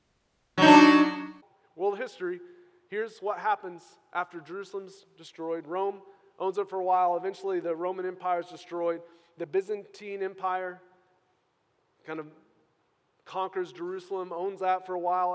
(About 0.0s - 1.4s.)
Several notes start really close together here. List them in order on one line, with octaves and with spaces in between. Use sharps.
F#3 D#4 D4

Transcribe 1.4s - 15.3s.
world history, here's what happens after Jerusalem's destroyed. Rome owns it for a while. Eventually, the Roman Empire is destroyed. The Byzantine Empire kind of conquers Jerusalem, owns that for a while.